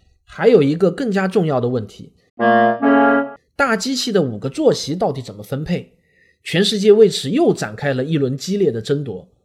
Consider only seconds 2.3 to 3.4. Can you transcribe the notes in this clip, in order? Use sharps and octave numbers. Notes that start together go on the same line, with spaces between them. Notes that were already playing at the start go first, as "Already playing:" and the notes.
A#2 A3 A#3
C#3 A3 A#3 C#4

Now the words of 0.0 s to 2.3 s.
还有一个更加重要的问题：